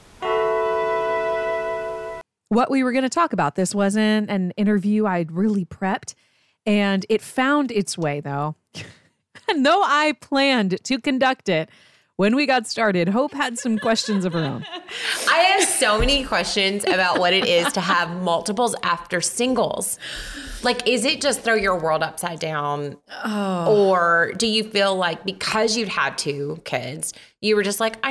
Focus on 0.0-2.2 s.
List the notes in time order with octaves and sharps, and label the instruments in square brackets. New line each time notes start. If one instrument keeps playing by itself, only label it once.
[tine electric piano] F#4 A4 [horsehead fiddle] B4 E5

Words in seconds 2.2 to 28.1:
what we were going to talk about. This wasn't an interview I'd really prepped. And it found its way, though. and though I planned to conduct it, when we got started, Hope had some questions of her own. I have so many questions about what it is to have multiples after singles. Like, is it just throw your world upside down? Oh. Or do you feel like because you'd had two kids, you were just like, I